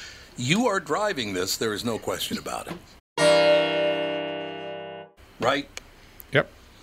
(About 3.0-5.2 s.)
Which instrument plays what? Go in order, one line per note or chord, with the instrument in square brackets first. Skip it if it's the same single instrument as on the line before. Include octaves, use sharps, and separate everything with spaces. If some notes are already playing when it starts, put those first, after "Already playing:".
[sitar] G2 E3 A#4